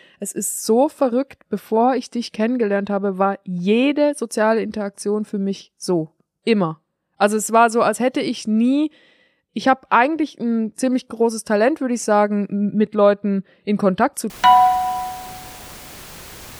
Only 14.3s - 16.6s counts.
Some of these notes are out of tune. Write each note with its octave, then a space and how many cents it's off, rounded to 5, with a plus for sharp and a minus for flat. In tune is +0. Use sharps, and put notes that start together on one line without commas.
F#5 +0 B5 +0